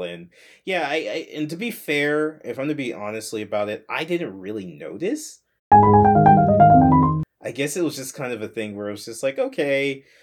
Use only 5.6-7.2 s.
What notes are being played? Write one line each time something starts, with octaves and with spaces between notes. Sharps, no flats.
G#2 G#5
B5
G#2
G#5
G#2 G5
D#3 F5
G5
G3
F5
G#2 D#5
D#3 F5
F5
F2
G5
D#3 B5
C6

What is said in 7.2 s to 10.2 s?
I guess it was just kind of a thing where it was just like, okay,